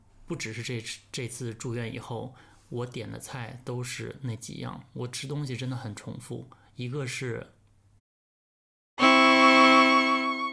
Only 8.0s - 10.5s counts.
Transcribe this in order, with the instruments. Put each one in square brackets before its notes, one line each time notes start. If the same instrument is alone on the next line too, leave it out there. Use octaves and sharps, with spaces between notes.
[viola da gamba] C4 E4 [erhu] C#6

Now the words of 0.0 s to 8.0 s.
不只是这这次住院以后，我点的菜都是那几样。我吃东西真的很重复，一个是。